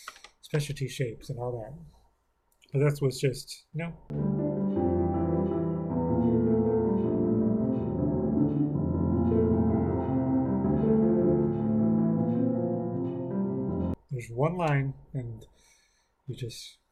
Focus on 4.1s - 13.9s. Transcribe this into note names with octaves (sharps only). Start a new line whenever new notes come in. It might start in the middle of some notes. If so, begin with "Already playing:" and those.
Already playing: D2 D3
G3
D4
G3
F2
E3
E3
G3
E3
E3
E2
A#2
A3
A3
A3
G3
A#1
A2
G3
C3
E1
D2
D2
D3
D3
F1
F1
A#2
A3
C2
C2
C3
C3
C3
G3
D2
A3
F3
D2
A2
A2
E3
E3
A#2
C4
F3
F3
C3
C3
G3
C3
F1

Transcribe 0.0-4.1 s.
specialty shapes and all that. But that was just you know